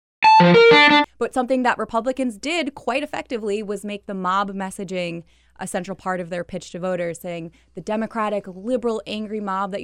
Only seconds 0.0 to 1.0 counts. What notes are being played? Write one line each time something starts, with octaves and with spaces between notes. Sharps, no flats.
A5
F3
A#4
D4
D4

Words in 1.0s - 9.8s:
But something that Republicans did quite effectively was make the mob messaging a central part of their pitch to voters, saying the Democratic, liberal, angry mob that